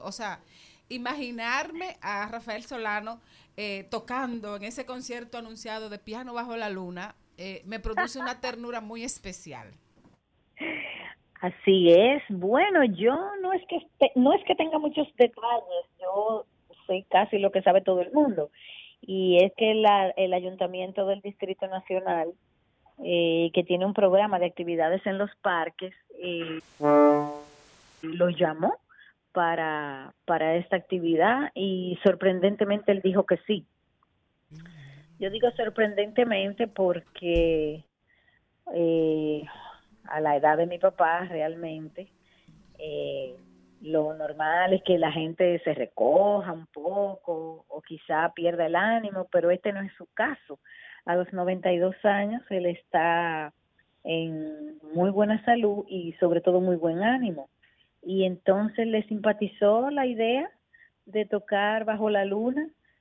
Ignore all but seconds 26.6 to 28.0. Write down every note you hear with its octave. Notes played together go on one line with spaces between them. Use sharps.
D3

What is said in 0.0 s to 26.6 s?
O sea, imaginarme a Rafael Solano eh, tocando en ese concierto anunciado de Piano Bajo la Luna eh, me produce una ternura muy especial. Así es. Bueno, yo no es que no es que tenga muchos detalles. Yo sé casi lo que sabe todo el mundo y es que la- el ayuntamiento del Distrito Nacional eh, que tiene un programa de actividades en los parques eh,